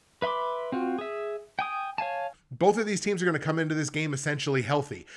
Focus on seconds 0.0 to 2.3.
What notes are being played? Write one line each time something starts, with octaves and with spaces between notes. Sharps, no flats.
B4 E5 B5 C6 D6
C4 F4 F#4
G#4 E5
G5 G#5 D#6
C#5 F5 G#5 A5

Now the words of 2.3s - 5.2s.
both of these teams are going to come into this game essentially healthy.